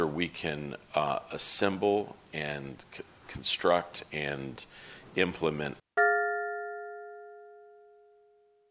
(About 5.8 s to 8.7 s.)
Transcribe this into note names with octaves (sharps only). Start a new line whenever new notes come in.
G#4 F5 F6 A6 A#6